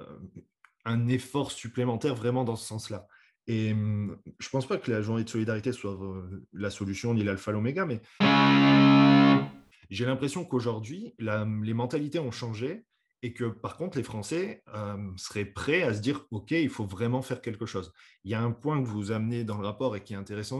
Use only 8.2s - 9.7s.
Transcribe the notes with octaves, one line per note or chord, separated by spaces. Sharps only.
C#3 G#3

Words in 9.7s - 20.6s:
j'ai l'impression qu'aujourd'hui, les mentalités ont changé et que par contre, les Français euh, seraient prêts à se dire, OK, il faut vraiment faire quelque chose. Il y a un point que vous amenez dans le rapport et qui est intéressant